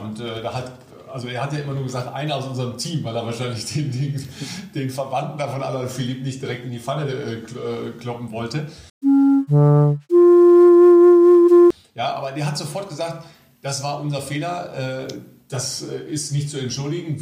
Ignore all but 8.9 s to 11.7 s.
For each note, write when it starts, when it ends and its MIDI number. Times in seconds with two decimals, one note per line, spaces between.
9.03 9.38 61
9.49 9.90 50
10.11 11.47 65
11.49 11.68 65